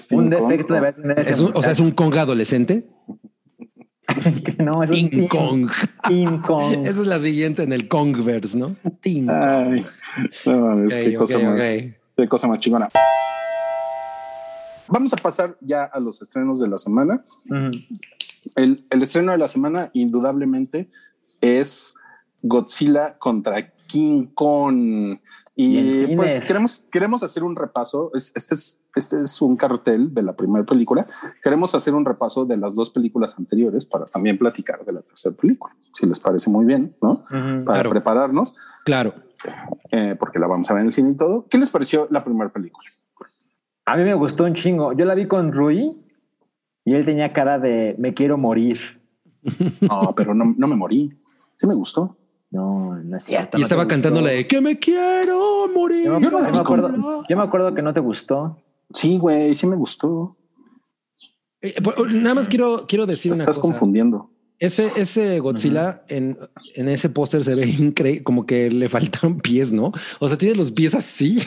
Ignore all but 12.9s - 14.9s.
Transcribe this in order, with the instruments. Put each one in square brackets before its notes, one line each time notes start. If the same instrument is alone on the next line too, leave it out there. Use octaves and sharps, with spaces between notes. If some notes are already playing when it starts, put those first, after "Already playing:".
[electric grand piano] E5 G5 A#5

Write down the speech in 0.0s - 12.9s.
Kong, defecto de ¿no? ver tener ese es un- o sea, es un Kong adolescente. que no, es Team Kong. Team Kong. Esa es la siguiente en el Kongverse, ¿no? Ay, no mames, Ok, qué, cosa ok, más, ok. Qué cosa más chingona.